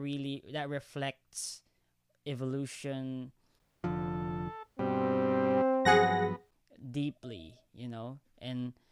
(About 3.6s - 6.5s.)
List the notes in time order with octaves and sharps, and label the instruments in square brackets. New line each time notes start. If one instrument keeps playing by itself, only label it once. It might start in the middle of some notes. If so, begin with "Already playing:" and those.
[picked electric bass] F1 D3 F3 [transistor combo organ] A4
[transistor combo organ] G2 G3 [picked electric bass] B2 [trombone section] C4
[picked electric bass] G2 F3 F#3 [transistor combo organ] B3 [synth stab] G#4 F#5 A#6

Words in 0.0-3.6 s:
really that reflects evolution